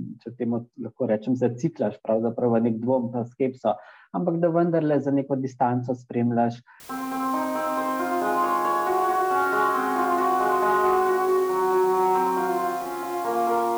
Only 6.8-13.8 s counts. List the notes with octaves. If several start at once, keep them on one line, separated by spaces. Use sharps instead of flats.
C4
C4
D#4
C4
C5
F4
G#3
C#5
C#5
F#4
F#4
C#4
G#3
C4
F4
F#4
G#3
G#3
F#4
F#4
F#4
F#3
F#3
F#3
C4
F4
F4
C#4
F4
A#3
A#4